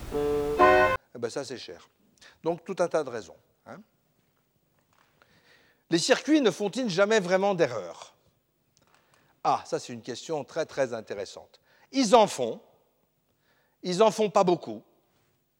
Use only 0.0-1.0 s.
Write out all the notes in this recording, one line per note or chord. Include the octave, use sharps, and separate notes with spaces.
D3
G2 F#4 C5 D#5 C6 F#6